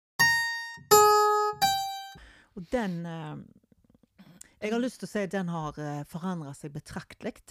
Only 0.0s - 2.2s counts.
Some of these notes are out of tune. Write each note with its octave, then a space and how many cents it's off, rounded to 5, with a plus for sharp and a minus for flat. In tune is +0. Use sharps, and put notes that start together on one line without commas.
A#5 -10
G#4 +20
G5 -5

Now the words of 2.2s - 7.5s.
Og den eh, Jeg har lyst til å si at den har uh, forandra seg betraktelig,